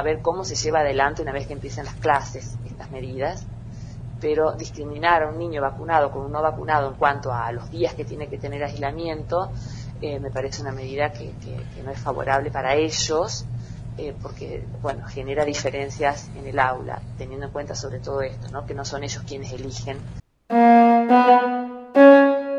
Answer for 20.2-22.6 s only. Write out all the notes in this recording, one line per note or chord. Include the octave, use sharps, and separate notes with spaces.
A#3
B3
C#4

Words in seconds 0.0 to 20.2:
ver cómo se lleva adelante una vez que empiecen las clases estas medidas, pero discriminar a un niño vacunado con un no vacunado en cuanto a los días que tiene que tener aislamiento, eh, me parece una medida que, no es favorable para ellos, eh, porque, bueno, genera diferencias en el aula, teniendo en cuenta sobre todo esto, ¿no? que no son ellos quienes eligen